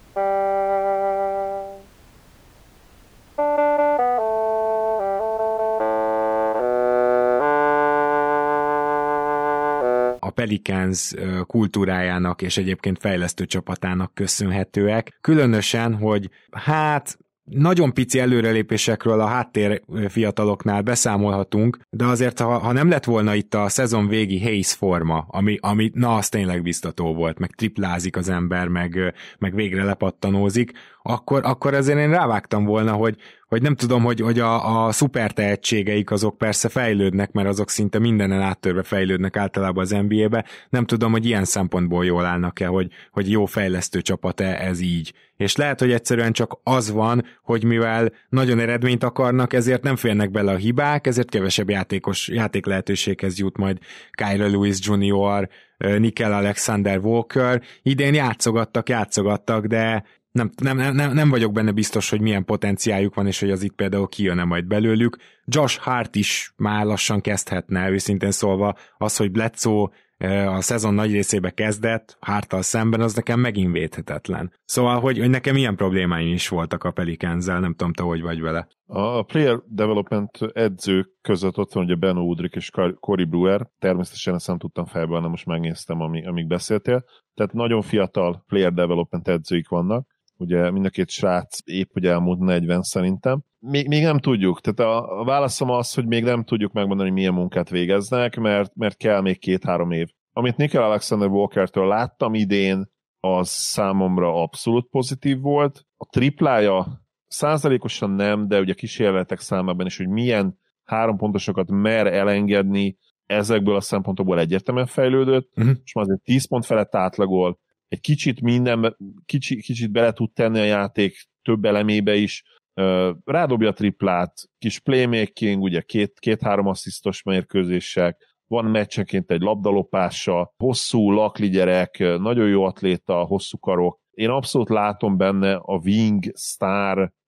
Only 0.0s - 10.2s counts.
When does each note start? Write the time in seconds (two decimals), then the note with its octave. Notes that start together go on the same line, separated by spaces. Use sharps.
0.16 G3
3.38 D4
3.57 D4
3.78 D4
3.98 B3
4.19 A3
4.99 G3
5.20 A3
5.39 A3
5.59 A3
5.80 A2
6.54 A2
6.60 B2
7.40 D3
9.81 B2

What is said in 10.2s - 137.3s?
a Pelicans kultúrájának és egyébként fejlesztő csapatának köszönhetőek, különösen, hogy hát nagyon pici előrelépésekről a háttér fiataloknál beszámolhatunk, de azért ha, ha nem lett volna itt a szezon végi Hayes forma, ami, ami na az tényleg biztató volt, meg triplázik az ember, meg, meg végre lepattanózik, akkor, akkor ezért én rávágtam volna, hogy, hogy nem tudom, hogy, hogy a, a szuper tehetségeik azok persze fejlődnek, mert azok szinte mindenen áttörve fejlődnek általában az NBA-be. Nem tudom, hogy ilyen szempontból jól állnak-e, hogy, hogy jó fejlesztő csapat-e ez így. És lehet, hogy egyszerűen csak az van, hogy mivel nagyon eredményt akarnak, ezért nem férnek bele a hibák, ezért kevesebb játékos, játék lehetőséghez jut majd Kyra Lewis Jr., Nickel Alexander Walker. Idén játszogattak, játszogattak, de nem, nem, nem, nem vagyok benne biztos, hogy milyen potenciáljuk van, és hogy az itt például kijönne majd belőlük. Josh Hart is már lassan kezdhetne, őszintén szólva, az, hogy Bledsoe a szezon nagy részébe kezdett, hártal szemben, az nekem megint védhetetlen. Szóval, hogy, hogy nekem ilyen problémáim is voltak a Pelicanzel, nem tudom, te hogy vagy vele. A player development edzők között ott van ugye Ben Udrik és Cory Brewer, természetesen ezt nem tudtam fejből, nem most megnéztem, ami, amíg beszéltél. Tehát nagyon fiatal player development edzőik vannak, ugye mind a két srác épp hogy elmúlt 40 szerintem. Még, még nem tudjuk, tehát a, a válaszom az, hogy még nem tudjuk megmondani, hogy milyen munkát végeznek, mert, mert kell még két-három év. Amit Nickel Alexander Walker-től láttam idén, az számomra abszolút pozitív volt. A triplája százalékosan nem, de ugye kísérletek számában is, hogy milyen három pontosokat mer elengedni, ezekből a szempontokból egyértelműen fejlődött, uh-huh. és már azért 10 pont felett átlagol, egy kicsit minden, kicsi, kicsit bele tud tenni a játék több elemébe is, rádobja a triplát, kis playmaking, ugye két, két-három asszisztos mérkőzések, van meccsenként egy labdalopása, hosszú lakli gyerek, nagyon jó atléta, hosszú karok. Én abszolút látom benne a wing star